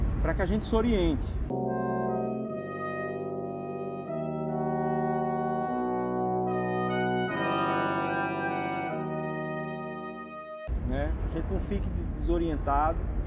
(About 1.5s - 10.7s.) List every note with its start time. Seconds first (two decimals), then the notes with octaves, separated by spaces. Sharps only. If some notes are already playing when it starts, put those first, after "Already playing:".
Already playing: C2 C3 F#3 A3
1.66 C5
2.06 D#5
2.46 G1 G2 F#3 D#5
3.26 D#5
4.06 D#2 D#3 F#3 E5
4.46 F#4
5.66 B1 B2 F#3
6.46 D#5
6.86 F#5
7.26 G1 F#2 E3 G3 D#5
7.67 F#5
8.07 G5
8.47 F#5
8.87 D#2 D#3 F#3 D#5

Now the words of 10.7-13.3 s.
né? a gente não fique desorientado,